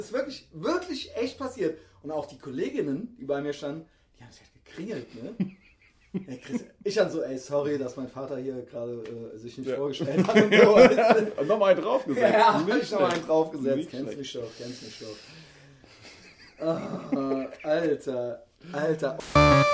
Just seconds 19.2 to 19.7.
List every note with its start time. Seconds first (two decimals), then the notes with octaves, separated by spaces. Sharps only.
19.35 D2 D5
19.51 C#3